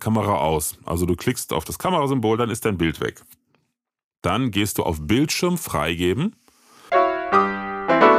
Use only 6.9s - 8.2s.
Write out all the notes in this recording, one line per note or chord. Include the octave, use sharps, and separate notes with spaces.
E4 F#4 C#5 F5
G2 G4 D6 D#6
E3 C4 E4
A3 B3 D4 E4 F#4 A4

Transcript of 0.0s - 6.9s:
Kamera aus. Also du klickst auf das Kamerasymbol, dann ist dein Bild weg. Dann gehst du auf Bildschirm freigeben,